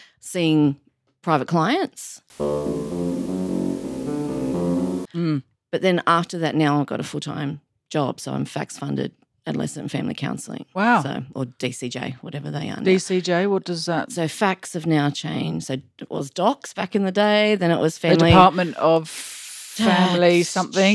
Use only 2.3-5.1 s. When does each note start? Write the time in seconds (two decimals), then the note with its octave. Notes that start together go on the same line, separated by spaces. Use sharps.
2.39 D2
2.65 A1
2.90 F2
3.11 F#1
3.27 F#2
3.48 F#1
3.83 C2
4.06 D3
4.28 C2
4.53 F2
4.76 F#2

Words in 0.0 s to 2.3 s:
seeing private clients.